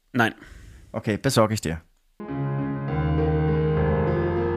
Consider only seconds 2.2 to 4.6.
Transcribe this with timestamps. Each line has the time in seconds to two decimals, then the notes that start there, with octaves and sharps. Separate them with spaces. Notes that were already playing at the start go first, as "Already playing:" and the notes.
Already playing: F3 G#3
2.28 C#3
2.58 C#3
2.88 D#2
3.18 D#3
3.48 G#3
3.76 F1
4.07 F3
4.36 A#3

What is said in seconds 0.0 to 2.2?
Nein. Okay, besorge ich dir.